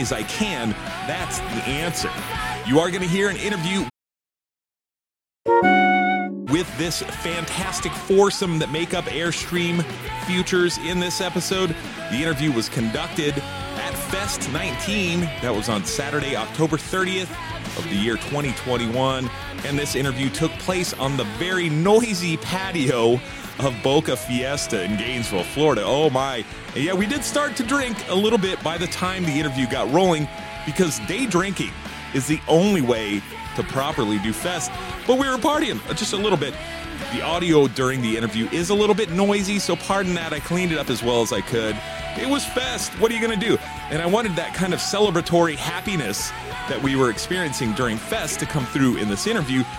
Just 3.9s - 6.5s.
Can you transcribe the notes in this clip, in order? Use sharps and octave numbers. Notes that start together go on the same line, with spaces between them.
F4 A#4 C#5
G3 C#4 D4 F#5